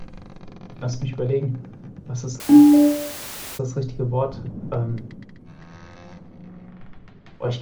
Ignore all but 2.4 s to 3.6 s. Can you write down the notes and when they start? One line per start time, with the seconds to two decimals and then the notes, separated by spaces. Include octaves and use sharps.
2.49 D4
2.73 D5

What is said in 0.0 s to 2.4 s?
lass mich überlegen, was ist